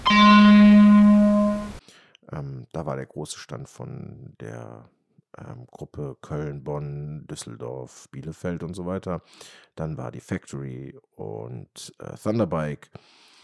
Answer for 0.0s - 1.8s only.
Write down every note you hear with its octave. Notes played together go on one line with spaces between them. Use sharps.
G#3 C6